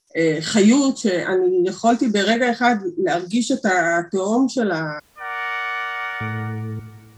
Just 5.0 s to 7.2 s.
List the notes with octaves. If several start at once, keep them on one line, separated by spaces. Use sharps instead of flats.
A#4 D5 F#5
A2